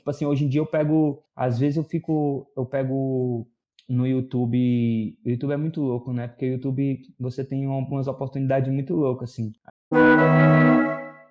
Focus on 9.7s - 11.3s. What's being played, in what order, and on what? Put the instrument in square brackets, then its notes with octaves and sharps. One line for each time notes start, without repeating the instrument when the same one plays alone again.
[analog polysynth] D#3 B3 [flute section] B4
[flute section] C#4 E5